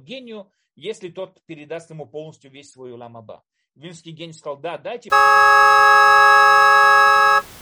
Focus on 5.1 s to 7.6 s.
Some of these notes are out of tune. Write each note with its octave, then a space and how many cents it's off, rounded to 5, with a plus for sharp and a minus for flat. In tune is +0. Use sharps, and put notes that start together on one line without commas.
G#4 +0 C#5 +0 E6 -30